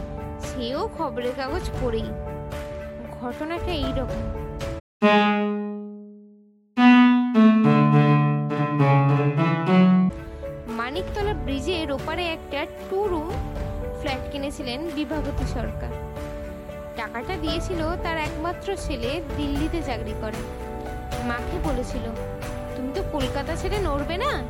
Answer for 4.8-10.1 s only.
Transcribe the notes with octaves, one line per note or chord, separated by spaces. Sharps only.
G#3
B3
A3
D3
D3
D3
C#3
D3
E3
F#3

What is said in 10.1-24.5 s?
মানিকতলা ব্রিজের ওপারে একটা টু রুম ফ্ল্যাট কিনেছিলেন বিভাবতী সরকার। টাকাটা দিয়েছিল তার একমাত্র ছেলে দিল্লিতে চাকরি করে। মাকে বলেছিল, তুমি তো কলকাতা ছেড়ে নড়বে না,